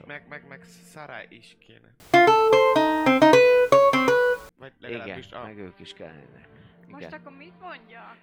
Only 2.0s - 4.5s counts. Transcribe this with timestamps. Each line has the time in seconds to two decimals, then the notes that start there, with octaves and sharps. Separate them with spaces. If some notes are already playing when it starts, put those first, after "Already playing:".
2.14 F4
2.27 A4
2.53 C5
2.76 D#4
3.06 C4
3.22 D#4
3.33 B4
3.72 C#5
3.93 C4
4.08 B4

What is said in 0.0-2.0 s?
meg, meg, meg Sarai is kéne.